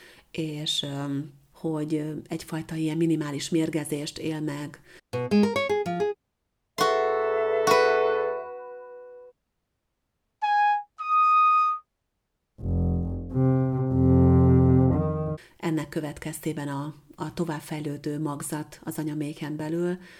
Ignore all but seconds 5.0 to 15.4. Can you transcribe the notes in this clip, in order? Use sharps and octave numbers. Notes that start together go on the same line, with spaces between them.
B2
G#3
A#4
C#5
G#4
F3
G#4
E2 F#4 A4 E5 C6
F#4 B4
G#5
D#6
F1
C3
F2 C3
D#3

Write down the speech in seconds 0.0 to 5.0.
és hogy egyfajta ilyen minimális mérgezést él meg